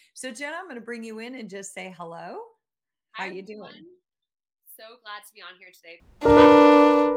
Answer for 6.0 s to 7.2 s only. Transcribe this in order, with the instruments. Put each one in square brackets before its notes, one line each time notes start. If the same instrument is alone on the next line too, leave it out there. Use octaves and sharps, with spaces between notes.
[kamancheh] D4 [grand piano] A#4
[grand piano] B4